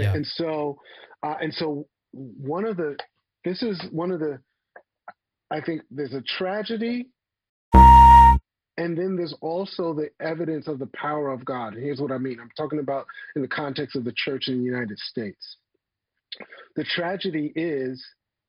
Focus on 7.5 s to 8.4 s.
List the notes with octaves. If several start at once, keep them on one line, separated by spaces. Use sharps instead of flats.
C2 A#5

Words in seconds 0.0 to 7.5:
Yeah. And so, uh, and so one of the, this is one of the, I think there's a tragedy